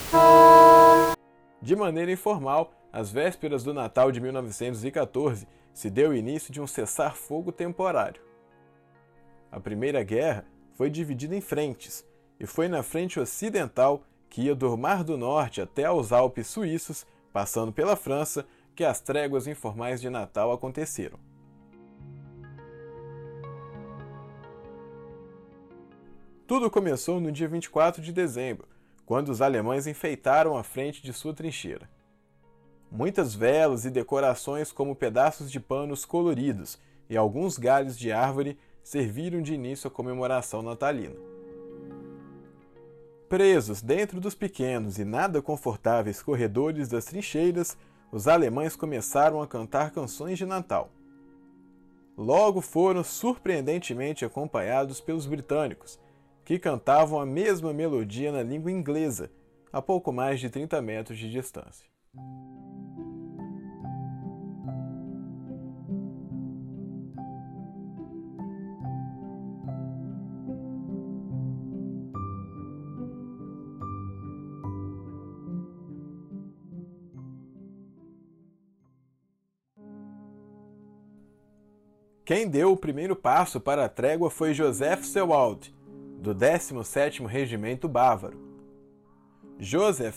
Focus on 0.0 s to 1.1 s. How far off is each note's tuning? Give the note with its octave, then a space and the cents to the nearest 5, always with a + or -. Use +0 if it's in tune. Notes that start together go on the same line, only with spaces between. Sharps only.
D#3 +0 E4 +0